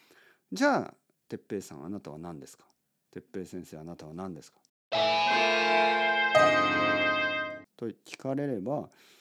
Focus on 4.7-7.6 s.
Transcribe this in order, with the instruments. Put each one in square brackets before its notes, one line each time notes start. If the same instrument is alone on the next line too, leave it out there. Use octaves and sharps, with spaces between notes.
[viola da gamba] A2 [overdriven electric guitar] E5 G#5
[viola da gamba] A3 F4 A#4 [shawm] C5
[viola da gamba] F2 G#2 D3 [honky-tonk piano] D#5